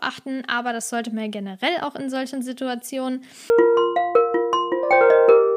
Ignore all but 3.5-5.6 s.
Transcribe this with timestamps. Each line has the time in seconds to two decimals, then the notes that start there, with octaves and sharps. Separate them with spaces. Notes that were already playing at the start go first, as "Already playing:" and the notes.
Already playing: A#4
3.58 F4
3.77 C6
3.96 F5
4.15 A#4
4.34 F4
4.53 C6
4.72 F4 C5
4.83 D5
4.91 C5 G5
5.01 A#4
5.10 D#5
5.28 G4 A#4